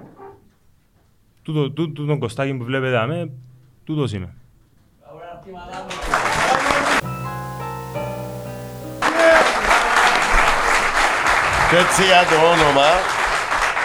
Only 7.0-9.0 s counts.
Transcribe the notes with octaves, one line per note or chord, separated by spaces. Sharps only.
C2 B2 F#3 B5 E6
F#5 G#5 C6
A#4 E5 A5
B1 G3 B3 D5 A5 D#7
B3 G4
C#4 D#4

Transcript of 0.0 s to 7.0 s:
Τούτο, τούτο, τούτο κοστάκι που βλέπετε αμέ, τούτος είμαι.